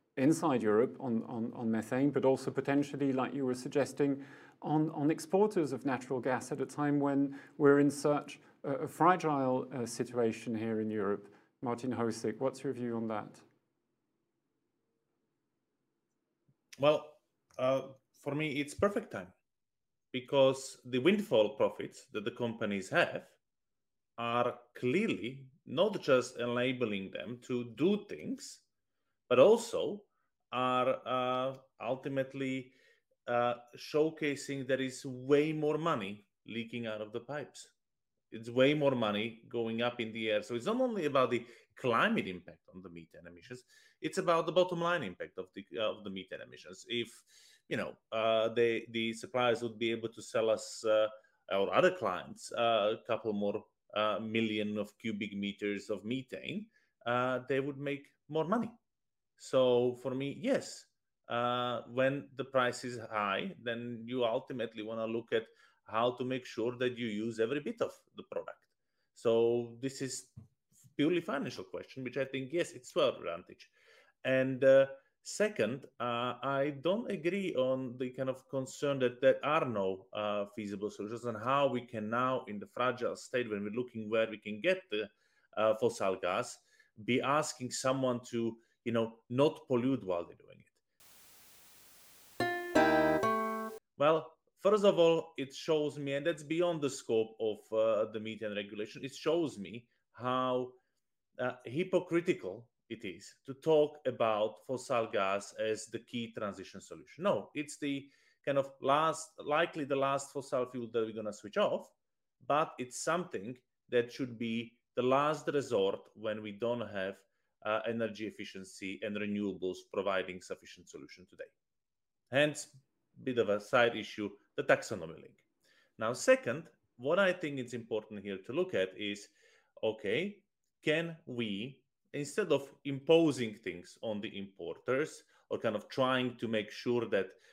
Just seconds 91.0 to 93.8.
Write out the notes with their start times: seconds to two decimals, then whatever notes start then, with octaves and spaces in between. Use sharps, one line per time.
92.40 F4
92.75 D#2 D#3 E4 G5
93.23 A3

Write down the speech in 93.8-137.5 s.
Well, First of all, it shows me, and that's beyond the scope of uh, the methane regulation, it shows me how uh, hypocritical it is to talk about fossil gas as the key transition solution. No, it's the kind of last, likely the last fossil fuel that we're going to switch off, but it's something that should be the last resort when we don't have uh, energy efficiency and renewables providing sufficient solution today. Hence, bit of a side issue the taxonomy link. Now, second, what I think is important here to look at is okay, can we, instead of imposing things on the importers or kind of trying to make sure that